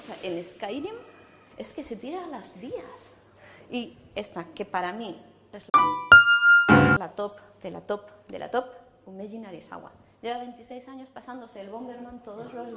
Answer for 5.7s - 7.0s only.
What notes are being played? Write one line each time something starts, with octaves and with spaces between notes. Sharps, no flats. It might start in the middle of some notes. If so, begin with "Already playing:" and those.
B5 D6
F6
D2 G2 C#3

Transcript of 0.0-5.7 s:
o sea, el Skyrim es que se tira a las días. Y esta, que para mí es